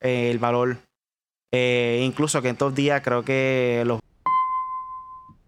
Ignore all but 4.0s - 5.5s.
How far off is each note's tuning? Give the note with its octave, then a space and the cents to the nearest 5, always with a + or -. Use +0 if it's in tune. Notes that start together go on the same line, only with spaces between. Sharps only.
C6 -25